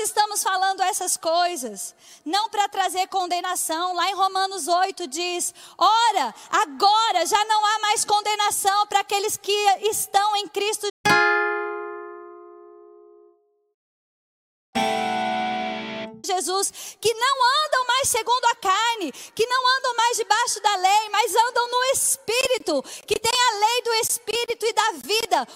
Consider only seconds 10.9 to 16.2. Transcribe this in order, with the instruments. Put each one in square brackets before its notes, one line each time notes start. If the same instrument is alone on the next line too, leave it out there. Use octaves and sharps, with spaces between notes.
[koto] F4 G#4
[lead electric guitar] G3 E4 [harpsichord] A3 [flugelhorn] F#5 [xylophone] G5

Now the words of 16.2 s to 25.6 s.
Jesus, que não andam mais segundo a carne, que não andam mais debaixo da lei, mas andam no Espírito, que tem a lei do Espírito e da vida